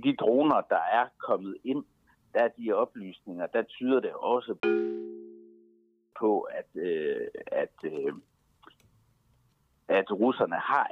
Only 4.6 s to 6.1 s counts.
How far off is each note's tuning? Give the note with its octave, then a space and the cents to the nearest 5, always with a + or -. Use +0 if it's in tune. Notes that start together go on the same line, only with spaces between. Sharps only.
A3 -5 F4 -5 G#4 +0